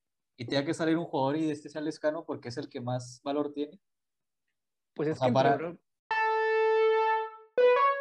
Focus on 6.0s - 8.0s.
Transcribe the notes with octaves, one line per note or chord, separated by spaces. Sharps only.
A4
B4
C#5